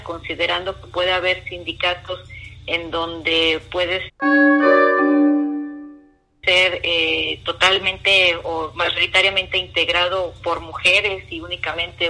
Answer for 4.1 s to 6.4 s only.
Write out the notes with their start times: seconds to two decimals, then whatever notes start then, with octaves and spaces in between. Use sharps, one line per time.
4.21 D4 C#5
4.60 F#4 A#4 C#5 D5
4.99 D4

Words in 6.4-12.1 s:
ser eh, totalmente o mayoritariamente integrado por mujeres y únicamente